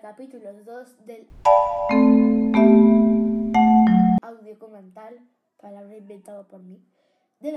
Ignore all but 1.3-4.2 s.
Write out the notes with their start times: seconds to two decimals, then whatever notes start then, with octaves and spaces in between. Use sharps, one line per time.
1.45 D5 F5 G5 A5 B5
1.89 A3 C4 A4
2.54 A3 B3 G4 E5
3.55 A3 F#5
3.87 F#3